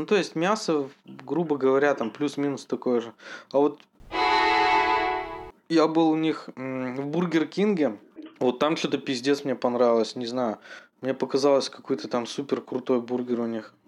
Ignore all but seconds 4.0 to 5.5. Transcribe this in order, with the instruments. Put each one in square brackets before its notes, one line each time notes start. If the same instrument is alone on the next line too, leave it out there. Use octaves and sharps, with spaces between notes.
[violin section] E4 F#4 G#4 A4